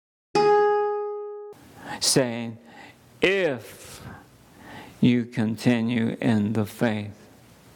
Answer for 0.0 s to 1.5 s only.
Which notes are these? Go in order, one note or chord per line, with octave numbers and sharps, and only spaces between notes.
G#4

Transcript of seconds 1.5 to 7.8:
saying, If you continue in the faith.